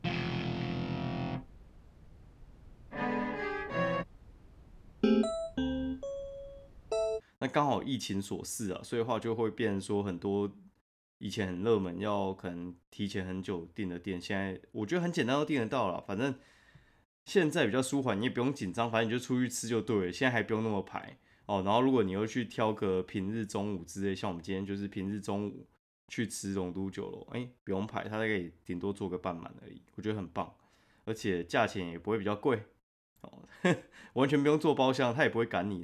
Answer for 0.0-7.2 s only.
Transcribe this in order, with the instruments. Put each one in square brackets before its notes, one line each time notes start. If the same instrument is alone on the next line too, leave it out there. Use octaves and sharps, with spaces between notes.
[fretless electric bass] E1 [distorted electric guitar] C3 F3
[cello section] D3 G#3 B3
G4 G#4
B2 E3 F3 C4 C#5
[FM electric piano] A3 A#3 C4 G4 G#4
E5
D2 C4
C#5
A4 E5